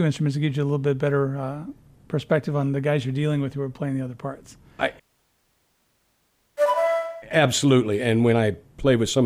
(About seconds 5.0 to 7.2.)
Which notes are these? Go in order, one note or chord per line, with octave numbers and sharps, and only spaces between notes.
D5
B5
E5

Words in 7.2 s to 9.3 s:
absolutely. And when I play with some